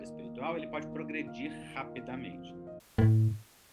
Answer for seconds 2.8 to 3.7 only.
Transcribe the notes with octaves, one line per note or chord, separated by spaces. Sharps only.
A2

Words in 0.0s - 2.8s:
espiritual, ele pode progredir rapidamente.